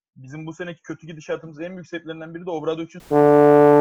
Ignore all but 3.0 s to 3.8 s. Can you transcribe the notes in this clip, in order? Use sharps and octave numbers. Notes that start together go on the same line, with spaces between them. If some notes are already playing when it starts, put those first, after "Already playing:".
D3